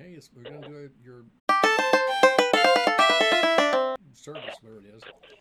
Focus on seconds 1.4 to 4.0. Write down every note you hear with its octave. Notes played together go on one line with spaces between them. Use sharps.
G4
A4 A5
C5
C5
G5
C5
B4
A4 F5
C5
B4
A4
G4 E5
B4
A4
F4
E4
D4
C4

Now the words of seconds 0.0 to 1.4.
Hey, we're going to do your